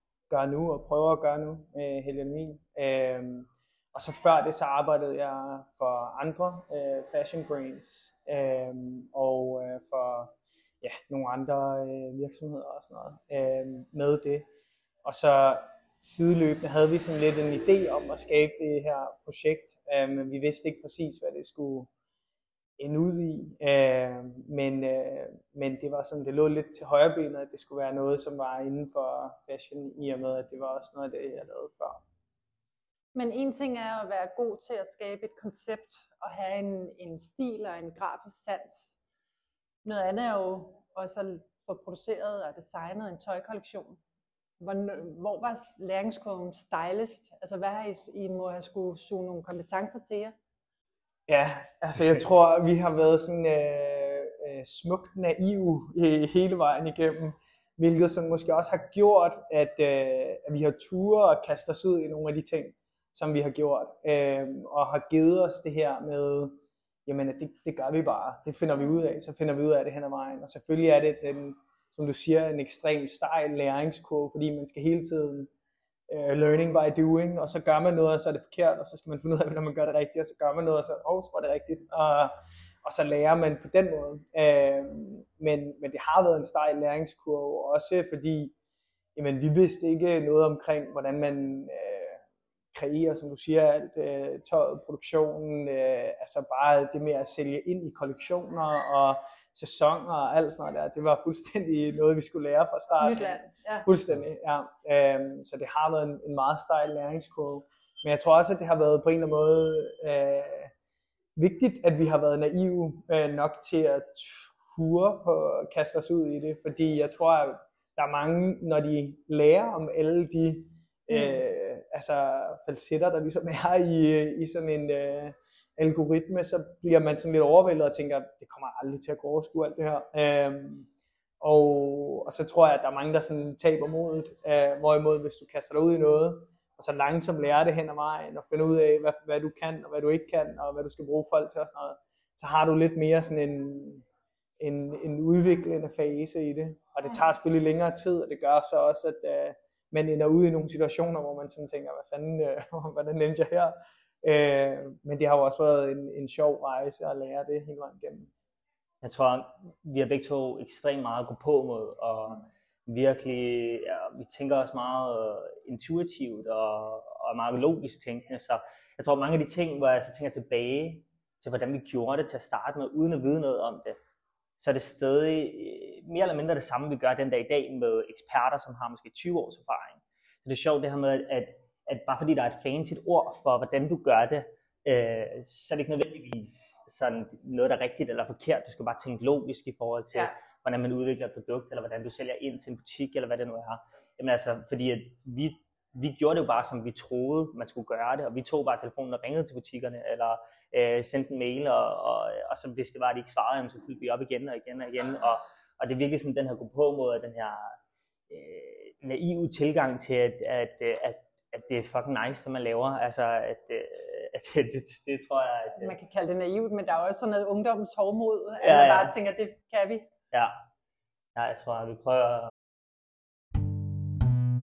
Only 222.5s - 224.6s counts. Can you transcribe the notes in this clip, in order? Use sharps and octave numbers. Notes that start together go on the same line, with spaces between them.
G2 D3
B2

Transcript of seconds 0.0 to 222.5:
gør nu, og prøver at gøre nu øh, med Helen Min. Øh, og så før det, så arbejdede jeg for andre øh, fashion brands, øh, og øh, for ja, nogle andre øh, virksomheder og sådan noget øh, med det. Og så sideløbende havde vi sådan lidt en idé om at skabe det her projekt, øh, men vi vidste ikke præcis, hvad det skulle ende ud i. Øh, men, øh, men det var sådan, det lå lidt til højre benet, at det skulle være noget, som var inden for fashion, i og med, at det var også noget af det, jeg lavede før. Men en ting er at være god til at skabe et koncept og have en, en stil og en grafisk sans. Noget andet er jo også at få produceret og designet en tøjkollektion. Hvor, hvor var læringskurven stylist? Altså hvad har I, I må have skulle suge nogle kompetencer til jer? Ja, altså jeg tror, vi har været sådan øh, øh, smukt naiv hele vejen igennem, hvilket som måske også har gjort, at, øh, at vi har ture og kastet os ud i nogle af de ting, som vi har gjort, øh, og har givet os det her med, jamen det, det gør vi bare, det finder vi ud af, så finder vi ud af det hen ad vejen, og selvfølgelig er det den, som du siger, en ekstrem stejl læringskurve, fordi man skal hele tiden uh, learning by doing, og så gør man noget, og så er det forkert, og så skal man finde ud af, hvordan man gør det rigtigt, og så gør man noget, og så, oh, så var det rigtigt, og, og så lærer man på den måde. Uh, men, men det har været en stejl læringskurve, også fordi, jamen, vi vidste ikke noget omkring, hvordan man uh, kreerer, som du siger, alt uh, tøjet, produktionen, uh, altså bare det med at sælge ind i kollektioner, og sæsoner og alt sådan noget der. Det var fuldstændig noget, vi skulle lære fra starten. Nyt ja. Fuldstændig, ja. Øhm, så det har været en, en meget stejl læringskurve. Men jeg tror også, at det har været på en eller anden måde øh, vigtigt, at vi har været naive øh, nok til at hure på at kaste os ud i det. Fordi jeg tror, at der er mange, når de lærer om alle de mm. øh, altså falsetter, der ligesom er i, i sådan en... Øh, algoritme, så bliver man sådan lidt overvældet og tænker, det kommer aldrig til at gå overskue alt det her. Øhm, og, og så tror jeg, at der er mange, der sådan taber modet. Øh, hvorimod, hvis du kaster dig ud i noget, og så langsomt lærer det hen ad vejen, og finder ud af, hvad, hvad du kan, og hvad du ikke kan, og hvad du skal bruge folk til og sådan noget, så har du lidt mere sådan en, en, en udviklende fase i det. Og det tager selvfølgelig længere tid, og det gør så også, at øh, man ender ud i nogle situationer, hvor man sådan tænker, hvad fanden, øh, hvordan endte jeg her? Øh, men det har jo også været en, en sjov rejse at lære det hele vejen igennem. Jeg tror, vi har begge to ekstremt meget at gå på mod, og virkelig, ja, vi tænker også meget øh, intuitivt og, og meget logisk tænkende, så jeg tror mange af de ting, hvor jeg så tænker tilbage til, hvordan vi gjorde det til at starte med, uden at vide noget om det, så er det stadig mere eller mindre det samme, vi gør den dag i dag med eksperter, som har måske 20 års erfaring. Så det er sjovt det her med, at at bare fordi der er et fancy ord for, hvordan du gør det, øh, så er det ikke nødvendigvis sådan noget, der er rigtigt eller forkert. Du skal bare tænke logisk i forhold til, ja. hvordan man udvikler et produkt, eller hvordan du sælger ind til en butik, eller hvad det nu er. Jamen altså, fordi at vi, vi gjorde det jo bare, som vi troede, man skulle gøre det, og vi tog bare telefonen og ringede til butikkerne, eller øh, sendte en mail, og, og, og så hvis det var, at de ikke svarede, jamen, så fyldte vi op igen og igen og igen, og, og det er virkelig sådan den her gå på måde, den her øh, naive tilgang til, at, at, at at det er fucking nice, som man laver. Altså, at, øh, det, det, det tror jeg, at... Man kan kalde det naivt, men der er også sådan noget ungdommens hårdmod, at Ja, man ja. bare tænker, det kan vi. Ja. ja, jeg tror, at vi prøver